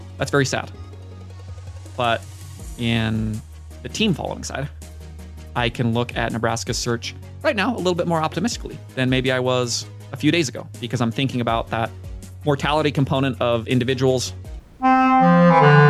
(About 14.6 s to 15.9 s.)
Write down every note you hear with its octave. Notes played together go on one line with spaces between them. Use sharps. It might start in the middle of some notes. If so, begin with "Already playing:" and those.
C4
F3
E3
D3